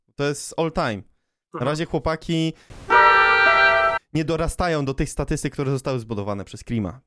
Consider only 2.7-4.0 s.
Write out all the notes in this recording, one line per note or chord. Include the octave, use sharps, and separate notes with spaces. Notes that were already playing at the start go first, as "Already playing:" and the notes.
G4 A4 A#4 D5
E5